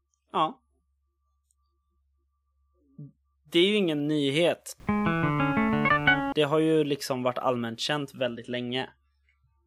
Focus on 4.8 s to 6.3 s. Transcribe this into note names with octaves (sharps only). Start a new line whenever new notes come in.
G#3
E3
D3
C#4
A3
D3
C#5
D3 D5
C#4 F#5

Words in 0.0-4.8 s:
Ja. Det är ju ingen nyhet.